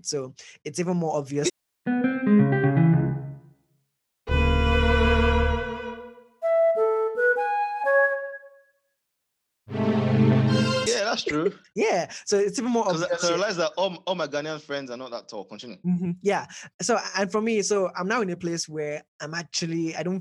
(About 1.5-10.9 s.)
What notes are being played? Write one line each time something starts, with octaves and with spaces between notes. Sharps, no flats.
B3
C4
G#3
C#3
G4
C#3
E3
C#2
D1 C#3 A#3 B4
E5
A4
B4
G#5
C#5
G#2 C3 A3
C5 C6 F6 G6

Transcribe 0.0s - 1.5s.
So it's even more obvious.